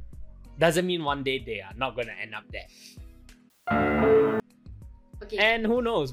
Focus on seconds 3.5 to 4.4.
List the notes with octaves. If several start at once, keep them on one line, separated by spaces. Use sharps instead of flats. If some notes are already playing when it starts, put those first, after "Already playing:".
D2 F5
A2 C#3 A3